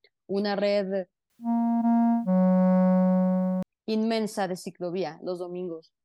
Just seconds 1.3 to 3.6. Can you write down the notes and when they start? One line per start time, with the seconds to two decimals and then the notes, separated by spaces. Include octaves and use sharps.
1.42 A#3
1.83 A#3
2.25 F#3